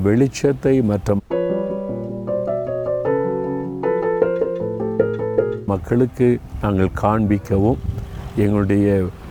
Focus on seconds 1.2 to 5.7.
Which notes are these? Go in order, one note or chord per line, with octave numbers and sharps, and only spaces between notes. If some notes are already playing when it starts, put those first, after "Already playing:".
F3 B4 C#5
G3
G3
A#2
G3
B2 C5 D5
B2 D5 E5
B2 C#5 D#5
B2 C5 D5
C#3 A4 B4
F#3
C#3
F#3
F3 A4 B4
F3 A4 B4
F3 A#4 C5
F3 A#4 C5
A2 A4 B4
A3 G4 A4
A2 G#4 A#4
A2 A4 B4
B2 G#4 A#4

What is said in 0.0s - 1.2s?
வெளிச்சத்தை மற்ற